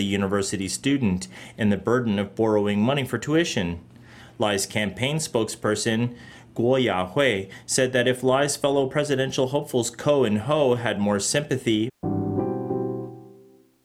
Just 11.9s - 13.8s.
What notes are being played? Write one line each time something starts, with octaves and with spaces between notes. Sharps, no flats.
G#1 G2 E3 G3
B2 G3 C4 E4 G4
B2 G3 C4 E4 G4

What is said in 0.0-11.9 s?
a university student and the burden of borrowing money for tuition. Lai's campaign spokesperson, Guo Yahui, said that if Lai's fellow presidential hopefuls Ko and Hou had more sympathy